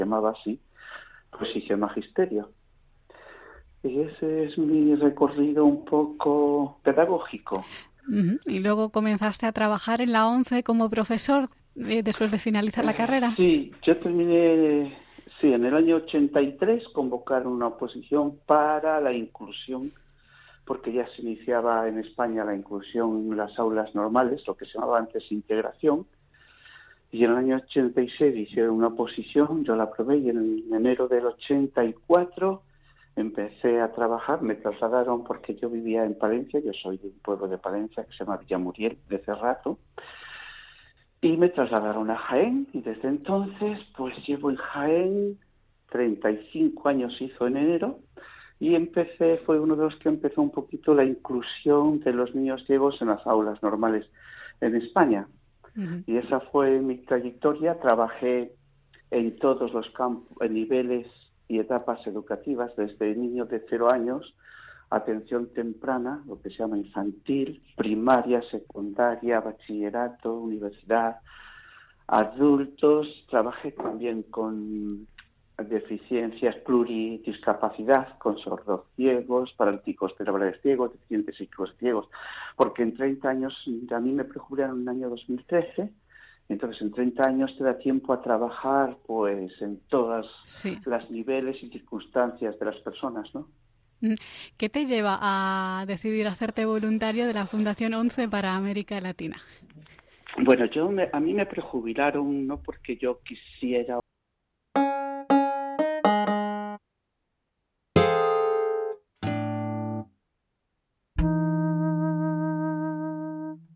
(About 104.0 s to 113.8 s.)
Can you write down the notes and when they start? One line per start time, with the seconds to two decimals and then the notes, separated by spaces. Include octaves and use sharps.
104.76 C#4
105.30 C#4
105.79 D#4
106.05 G#3
106.27 G#3
107.96 G#4 A4 C5 D#5 F5 G5
109.23 A2 D4
111.18 E3 D#4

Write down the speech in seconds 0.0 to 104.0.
llamaba así, pues hice magisterio. Y ese es mi recorrido un poco pedagógico. Y luego comenzaste a trabajar en la ONCE como profesor eh, después de finalizar la carrera. Sí, yo terminé, sí, en el año 83 convocaron una oposición para la inclusión, porque ya se iniciaba en España la inclusión en las aulas normales, lo que se llamaba antes integración, y en el año 86 hicieron una oposición, yo la aprobé y en enero del 84 empecé a trabajar, me trasladaron porque yo vivía en Palencia, yo soy de un pueblo de Palencia que se llama Villamuriel, de Cerrato, y me trasladaron a Jaén y desde entonces pues llevo en Jaén 35 años hizo en enero y empecé, fue uno de los que empezó un poquito la inclusión de los niños ciegos en las aulas normales en España. Y esa fue mi trayectoria. Trabajé en todos los campos, en niveles y etapas educativas, desde niños de cero años, atención temprana, lo que se llama infantil, primaria, secundaria, bachillerato, universidad, adultos. Trabajé también con deficiencias pluridiscapacidad, con sordos ciegos, paralíticos cerebrales ciegos, deficientes psíquicos ciegos, porque en 30 años, a mí me prejubilaron en el año 2013, entonces en 30 años te da tiempo a trabajar pues en todas las niveles y circunstancias de las personas, ¿no? ¿Qué te lleva a decidir hacerte voluntario de la Fundación 11 para América Latina? Bueno, yo a mí me prejubilaron no porque yo quisiera